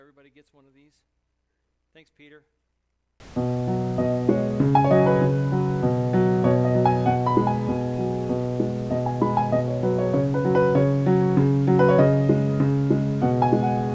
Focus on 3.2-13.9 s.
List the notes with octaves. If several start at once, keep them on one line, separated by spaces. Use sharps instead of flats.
B2
F#3
B2 D#5
G#3 C#5
C#3
G#5
C#5
F#3 D#5
B4
C#3
F#3
B2
F#3
B2 C#5
D#5
F#3
G#5
B2 F#5
B5
G#3
G#5
B2
F#3
B2
G#3
B2 D#5
G#5
G#3 B5
G#5
B2 D#5
C#5
F#3 B4
C#5
C#3 C#5
B4
F#3
B4
C#3 C#5
F#3
C#3
F#3
B4
C#5
C#3 D#5
G#3
C#3
G#3
B2 F#5
G#5
G#3
F#5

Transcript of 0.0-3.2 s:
everybody gets one of these? Thanks, Peter.